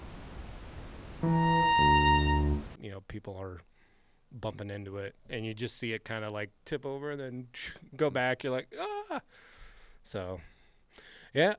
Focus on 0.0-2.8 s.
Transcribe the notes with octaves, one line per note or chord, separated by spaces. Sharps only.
E3 A#5
D2